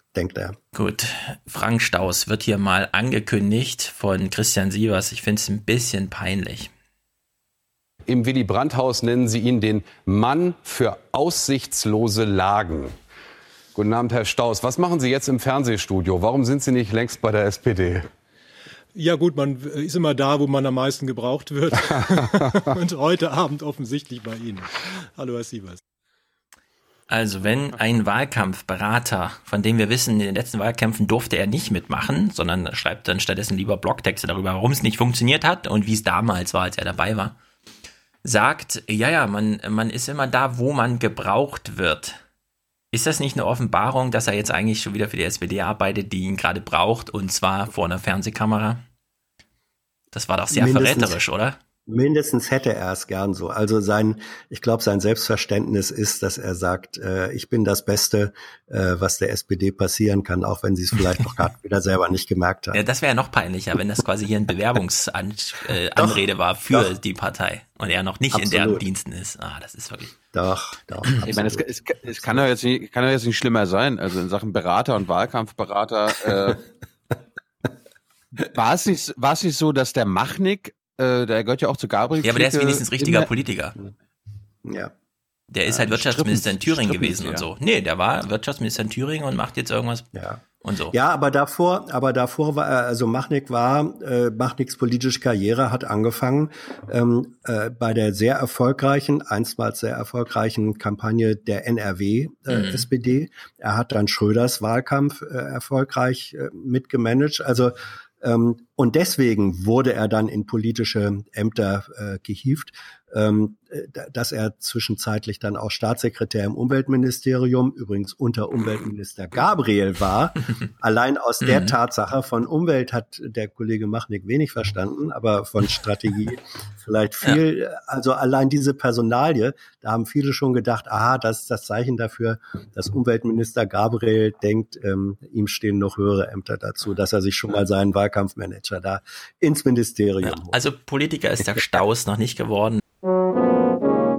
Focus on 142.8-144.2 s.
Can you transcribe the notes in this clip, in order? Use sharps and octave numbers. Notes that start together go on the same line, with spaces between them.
F#3
F#2 A#2 F3 A3 B3
D#2 A#2 C#3 G#3 A#3 C#4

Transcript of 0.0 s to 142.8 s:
Denkt er. Gut, Frank Staus wird hier mal angekündigt von Christian Sievers. Ich finde es ein bisschen peinlich. Im Willy Brandt-Haus nennen sie ihn den Mann für aussichtslose Lagen. Guten Abend, Herr Staus. Was machen Sie jetzt im Fernsehstudio? Warum sind Sie nicht längst bei der SPD? Ja gut, man ist immer da, wo man am meisten gebraucht wird. Und heute Abend offensichtlich bei Ihnen. Hallo, Herr Sievers. Also wenn ein Wahlkampfberater, von dem wir wissen, in den letzten Wahlkämpfen durfte er nicht mitmachen, sondern schreibt dann stattdessen lieber Blogtexte darüber, warum es nicht funktioniert hat und wie es damals war, als er dabei war, sagt, ja, ja, man, man ist immer da, wo man gebraucht wird. Ist das nicht eine Offenbarung, dass er jetzt eigentlich schon wieder für die SPD arbeitet, die ihn gerade braucht, und zwar vor einer Fernsehkamera? Das war doch sehr Mindestens. verräterisch, oder? Mindestens hätte er es gern so. Also sein, ich glaube, sein Selbstverständnis ist, dass er sagt, äh, ich bin das Beste, äh, was der SPD passieren kann, auch wenn sie es vielleicht noch gerade wieder selber nicht gemerkt haben. Ja, das wäre ja noch peinlicher, wenn das quasi hier ein Bewerbungsanrede äh, war für doch. die Partei und er noch nicht Absolut. in deren Diensten ist. Ah, das ist wirklich. Doch, doch. Ich meine, es, es, es kann ja jetzt nicht, kann ja jetzt nicht schlimmer sein. Also in Sachen Berater und Wahlkampfberater. Äh, war es nicht, war es nicht so, dass der Machnik äh, der gehört ja auch zu Gabriel. Ja, aber der ist wenigstens richtiger Politiker. Ja. Der ist halt Wirtschaftsminister in Thüringen gewesen ja. und so. Nee, der war Wirtschaftsminister in Thüringen und macht jetzt irgendwas ja. und so. Ja, aber davor, aber davor war er, also Machnik war, äh, Machniks politische Karriere hat angefangen ähm, äh, bei der sehr erfolgreichen, einstmals sehr erfolgreichen Kampagne der NRW äh, mhm. SPD. Er hat dann Schröders Wahlkampf äh, erfolgreich äh, mitgemanagt. Also und deswegen wurde er dann in politische Ämter äh, gehievt. Ähm, dass er zwischenzeitlich dann auch Staatssekretär im Umweltministerium, übrigens unter Umweltminister Gabriel war. Allein aus der mhm. Tatsache von Umwelt hat der Kollege Machnik wenig verstanden, aber von Strategie vielleicht viel. Ja. Also allein diese Personalie, da haben viele schon gedacht, aha, das ist das Zeichen dafür, dass Umweltminister Gabriel denkt, ähm, ihm stehen noch höhere Ämter dazu, dass er sich schon mal seinen Wahlkampfmanager da ins Ministerium ja, Also Politiker ist der Staus noch nicht geworden.